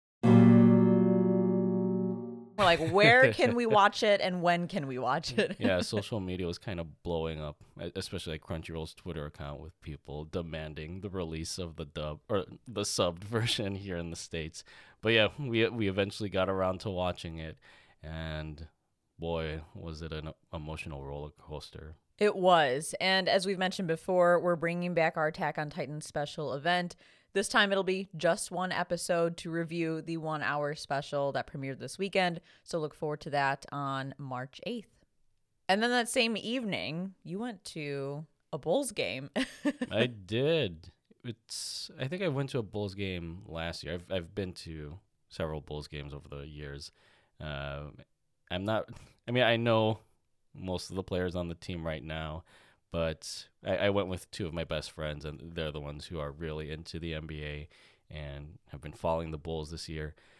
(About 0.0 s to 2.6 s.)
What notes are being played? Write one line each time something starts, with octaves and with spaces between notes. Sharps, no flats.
A#2 F#3 G3